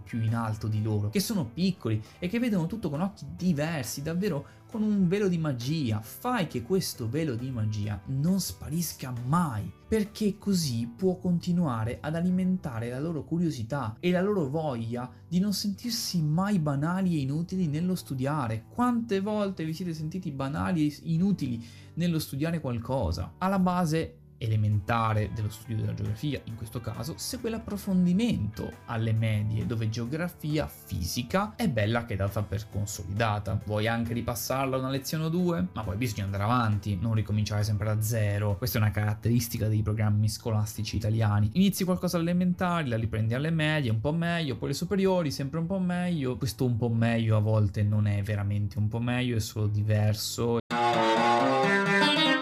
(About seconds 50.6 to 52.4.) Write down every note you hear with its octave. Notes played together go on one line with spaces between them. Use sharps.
A#2
A2
A#2
C3
G3
G3
D4
D#4
C4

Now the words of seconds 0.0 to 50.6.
più in alto di loro, che sono piccoli e che vedono tutto con occhi diversi, davvero con un velo di magia. Fai che questo velo di magia non sparisca mai, perché così può continuare ad alimentare la loro curiosità e la loro voglia di non sentirsi mai banali e inutili nello studiare. Quante volte vi siete sentiti banali e inutili nello studiare qualcosa? Alla base elementare dello studio della geografia, in questo caso, segue l'approfondimento alle medie, dove geografia fisica è bella che è data per consolidata. Vuoi anche ripassarla una lezione o due? Ma poi bisogna andare avanti, non ricominciare sempre da zero. Questa è una caratteristica dei programmi scolastici italiani. Inizi qualcosa alle elementari, la riprendi alle medie, un po' meglio, poi le superiori, sempre un po' meglio. Questo un po' meglio a volte non è veramente un po' meglio, è solo diverso